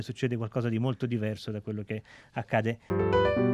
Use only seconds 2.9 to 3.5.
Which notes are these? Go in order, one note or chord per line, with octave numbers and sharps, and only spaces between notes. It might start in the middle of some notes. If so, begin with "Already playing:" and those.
Already playing: G2 F3
A4
B4
D5
B2 G3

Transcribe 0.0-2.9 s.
succede qualcosa di molto diverso da quello che accade